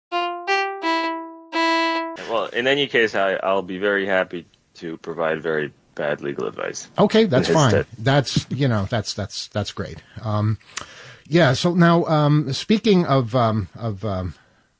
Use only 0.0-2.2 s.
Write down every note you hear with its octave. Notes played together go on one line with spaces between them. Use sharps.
F4
G4
E4
E4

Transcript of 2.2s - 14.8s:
Well, in any case, I, I'll be very happy to provide very bad legal advice. Okay, that's fine. stead. That's you know that's that's that's great. Um, yeah. So now, um, speaking of um, of um,